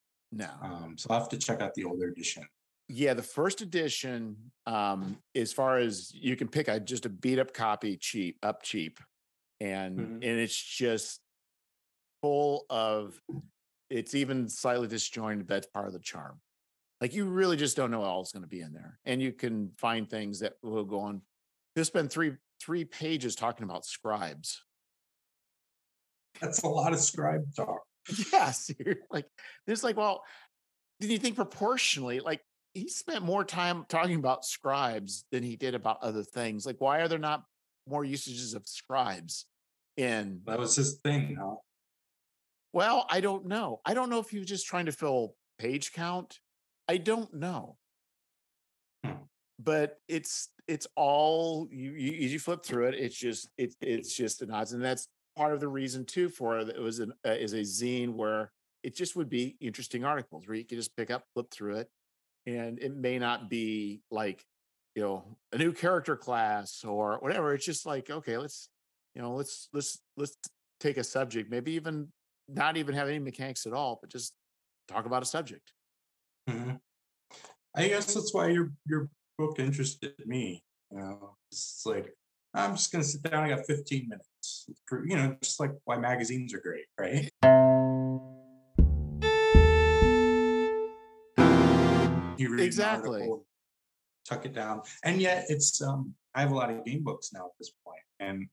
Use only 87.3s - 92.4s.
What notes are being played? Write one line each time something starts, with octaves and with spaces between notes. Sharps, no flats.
C3
D2
A4
D#2
B3
F2 B2 E3 A#3 F4 G4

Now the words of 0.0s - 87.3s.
No. Um, so I'll have to check out the older edition. Yeah, the first edition, um, as far as you can pick a just a beat up copy cheap, up cheap. And Mhm. and it's just full of it's even slightly disjointed, but that's part of the charm. Like you really just don't know what all is going to be in there. And you can find things that will go on. There's been three three pages talking about scribes. That's a lot of scribe talk. Yes. You're like, it's like, well, did you think proportionally, like he spent more time talking about scribes than he did about other things? Like, why are there not more usages of scribes in? That was his thing, huh? Well, I don't know. I don't know if he was just trying to fill page count. I don't know. Hmm. But it's it's all you, you as you flip through it. It's just it's it's just an odds, and that's part of the reason too for it. It was an uh, is a zine where it just would be interesting articles where you could just pick up, flip through it, and it may not be like you know a new character class or whatever. It's just like okay, let's you know let's let's let's take a subject, maybe even not even have any mechanics at all, but just talk about a subject. Mm-hmm. I guess that's why your your book interested me. You know, it's like I'm just gonna sit down. I got 15 minutes. You know, just like why magazines are great, right?